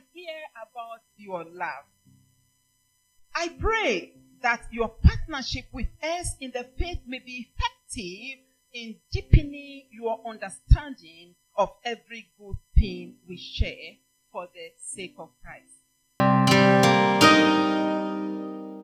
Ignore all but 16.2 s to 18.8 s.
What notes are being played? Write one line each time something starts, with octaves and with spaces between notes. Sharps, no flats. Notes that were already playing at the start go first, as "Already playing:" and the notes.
Already playing: C3 G3 C4
G3 C4
A#3
D#4 A#4 D#5